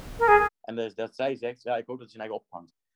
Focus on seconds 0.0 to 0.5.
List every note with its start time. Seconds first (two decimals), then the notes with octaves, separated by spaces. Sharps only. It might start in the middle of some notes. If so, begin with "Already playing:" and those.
0.19 A#4
0.28 G#4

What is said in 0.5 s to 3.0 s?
En dus dat zij zegt, ja, ik hoop dat ze zijn eigen ophangt.